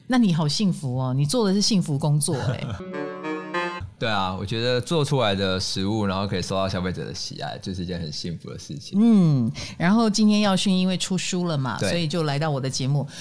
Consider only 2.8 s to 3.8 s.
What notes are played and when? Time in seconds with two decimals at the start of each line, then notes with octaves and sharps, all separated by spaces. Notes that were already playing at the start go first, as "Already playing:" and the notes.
Already playing: F#3
2.93 D3
3.23 D#3
3.54 F3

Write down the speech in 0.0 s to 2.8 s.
那你好幸福哦，你做的是幸福工作哎。